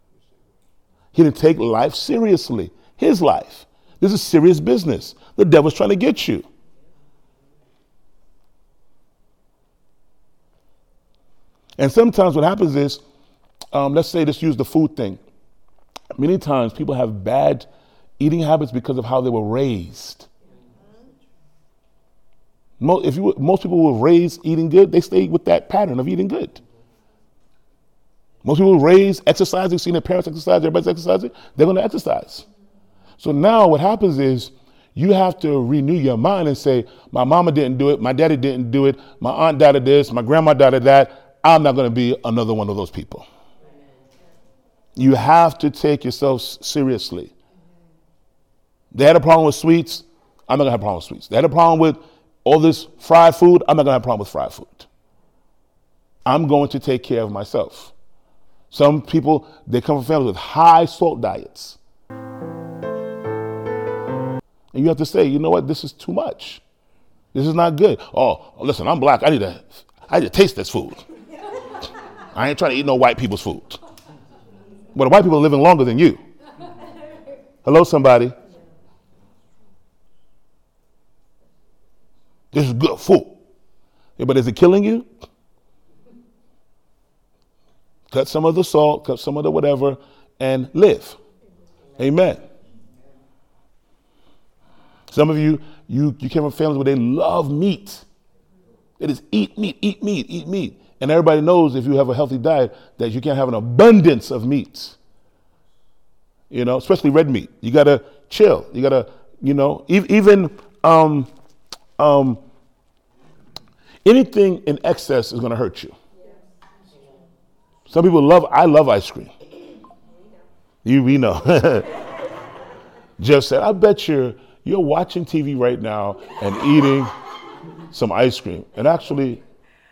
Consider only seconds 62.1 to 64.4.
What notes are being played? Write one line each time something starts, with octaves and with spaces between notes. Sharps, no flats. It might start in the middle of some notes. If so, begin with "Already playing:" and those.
Already playing: A2 C4
E3
A3 C5
A2 A4
B3 A4
B4
C3 C5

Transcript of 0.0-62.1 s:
He didn't take life seriously. His life. This is serious business. The devil's trying to get you. And sometimes what happens is, um, let's say, let's use the food thing. Many times people have bad eating habits because of how they were raised. Most, if you, most people were raised eating good, they stay with that pattern of eating good. Most people were raised exercising, seeing their parents exercise, everybody's exercising, they're going to exercise. So now what happens is you have to renew your mind and say, my mama didn't do it, my daddy didn't do it, my aunt died of this, my grandma died of that. I'm not going to be another one of those people. You have to take yourself seriously. They had a problem with sweets. I'm not gonna have a problem with sweets. They had a problem with all this fried food. I'm not gonna have a problem with fried food. I'm going to take care of myself. Some people, they come from families with high salt diets.